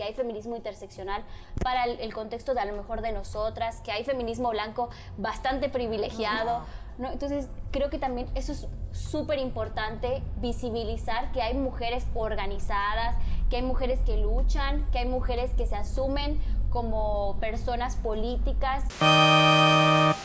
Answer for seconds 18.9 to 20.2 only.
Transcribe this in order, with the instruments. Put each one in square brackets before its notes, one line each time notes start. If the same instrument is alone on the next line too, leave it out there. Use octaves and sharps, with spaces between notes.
[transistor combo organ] D#3 D5 [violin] G5 D#6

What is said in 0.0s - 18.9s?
hay feminismo interseccional para el, contexto de a lo mejor de nosotras, que hay feminismo blanco bastante privilegiado. ¿no? Entonces creo que también eso es súper importante, visibilizar que hay mujeres organizadas, que hay mujeres que luchan, que hay mujeres que se asumen como personas políticas